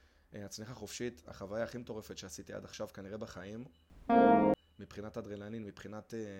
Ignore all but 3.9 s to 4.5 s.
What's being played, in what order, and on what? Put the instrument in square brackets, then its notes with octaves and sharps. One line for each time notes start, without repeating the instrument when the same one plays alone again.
[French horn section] G#2 E3 A3 C4 [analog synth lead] A#3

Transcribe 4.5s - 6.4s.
מבחינת אדרנלין, מבחינת אה,